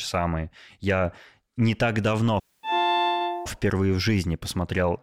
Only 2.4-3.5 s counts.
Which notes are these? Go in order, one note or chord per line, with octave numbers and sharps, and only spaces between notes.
F4 A5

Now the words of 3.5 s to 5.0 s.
впервые в жизни посмотрел